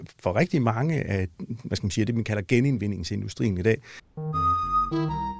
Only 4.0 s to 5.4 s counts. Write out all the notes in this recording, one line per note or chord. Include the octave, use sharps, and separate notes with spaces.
D#3
F2 D#6
F#1
D#3 E4
C2 A#5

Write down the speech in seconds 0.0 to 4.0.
for rigtig mange af, hvad skal man sige, det man kalder genindvindingsindustrien i dag,